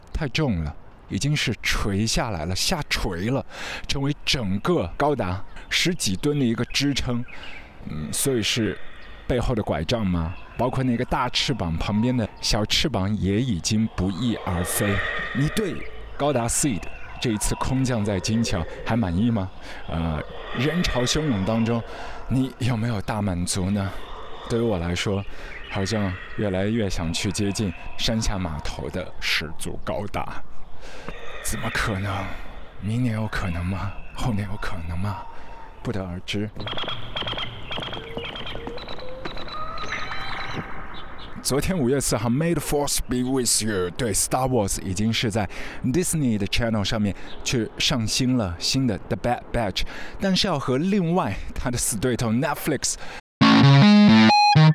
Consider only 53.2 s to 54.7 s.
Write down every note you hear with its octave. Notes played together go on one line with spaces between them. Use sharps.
A3 C#4
C#3
G#3
A2
G#5
D#3